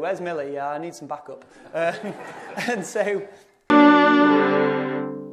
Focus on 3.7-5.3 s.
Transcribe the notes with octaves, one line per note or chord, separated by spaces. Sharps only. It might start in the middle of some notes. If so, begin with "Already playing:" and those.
Already playing: F#3 A#3 D4
D3 G3 C4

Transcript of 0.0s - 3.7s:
Where's Millie? Yeah, I need some backup. Um, and so,